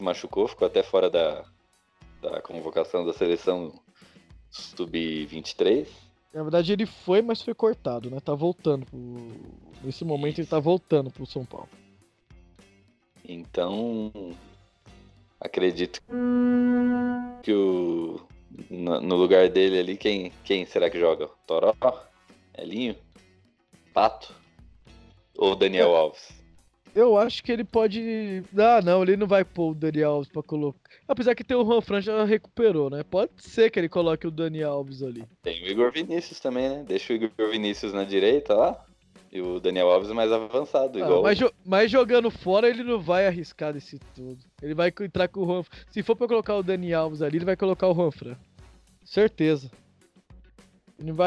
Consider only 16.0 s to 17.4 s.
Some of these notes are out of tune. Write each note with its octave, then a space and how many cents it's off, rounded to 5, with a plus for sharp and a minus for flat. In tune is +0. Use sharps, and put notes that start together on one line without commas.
B3 -10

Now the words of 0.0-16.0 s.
machucou, ficou até fora da, da convocação da seleção sub-23. Na verdade ele foi, mas foi cortado, né? Tá voltando pro... Nesse momento ele tá voltando pro São Paulo. Então, acredito